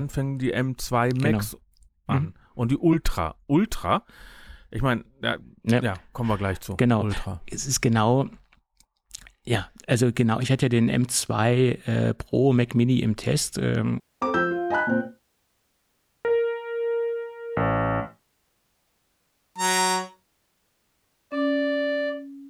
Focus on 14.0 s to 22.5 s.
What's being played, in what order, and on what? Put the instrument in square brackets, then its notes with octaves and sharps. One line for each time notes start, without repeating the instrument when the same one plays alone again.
[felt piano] C4 A4 D6
F3 E6 G6
F4
D#5 G#5 A5 B5 F#6
A#2 C4
[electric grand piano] A#4
A1
[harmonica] F#3 A#5
[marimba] C#4 D6 [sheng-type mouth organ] D5